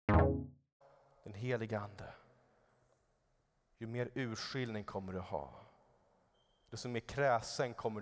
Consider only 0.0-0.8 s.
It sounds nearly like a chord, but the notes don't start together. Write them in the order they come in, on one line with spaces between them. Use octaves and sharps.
G#2 E2 C#3